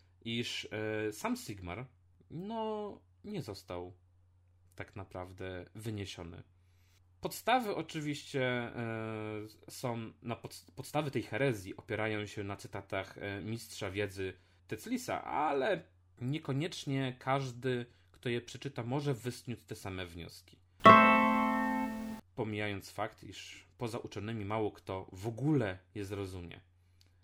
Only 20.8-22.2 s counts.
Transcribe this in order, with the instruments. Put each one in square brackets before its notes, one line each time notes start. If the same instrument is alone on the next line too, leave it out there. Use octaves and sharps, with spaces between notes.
[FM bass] A3 [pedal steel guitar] C4 A4 [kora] C5 E5 [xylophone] C#6